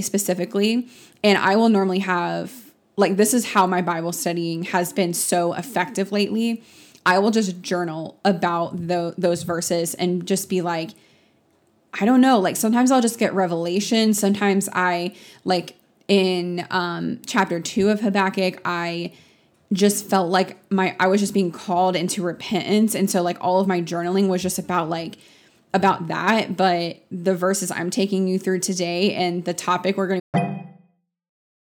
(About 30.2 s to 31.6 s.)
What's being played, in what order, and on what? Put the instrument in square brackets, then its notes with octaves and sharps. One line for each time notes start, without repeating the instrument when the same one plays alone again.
[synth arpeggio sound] D3 F3 G3 B4 G5 D#7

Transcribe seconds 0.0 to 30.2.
specifically? And I will normally have, like, this is how my Bible studying has been so effective lately. I will just journal about the, those verses and just be like, I don't know, like sometimes I'll just get revelation. Sometimes I like in um chapter 2 of Habakkuk, I just felt like my I was just being called into repentance and so like all of my journaling was just about like about that, but the verses I'm taking you through today and the topic we're going